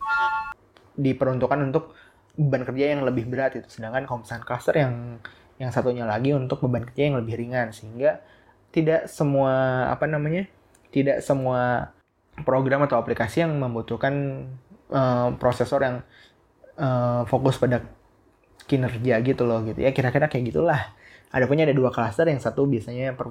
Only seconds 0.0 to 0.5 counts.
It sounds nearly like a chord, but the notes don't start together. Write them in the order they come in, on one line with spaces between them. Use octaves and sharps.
C#6 A5 F6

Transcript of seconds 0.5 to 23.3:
diperuntukkan untuk beban kerja yang lebih berat itu. Sedangkan kalau misalkan yang yang satunya lagi untuk beban kerja yang lebih ringan. Sehingga tidak semua apa namanya tidak semua program atau aplikasi yang membutuhkan uh, prosesor yang uh, fokus pada kinerja gitu loh gitu ya. Kira-kira kayak gitulah. Ada punya ada dua cluster yang satu biasanya